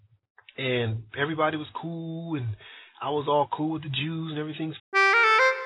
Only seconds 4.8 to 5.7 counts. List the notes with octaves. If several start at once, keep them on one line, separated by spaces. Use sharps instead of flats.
G4
A#4
A4
C5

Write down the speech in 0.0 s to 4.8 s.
and everybody was cool, and I was all cool with the Jews, and everything's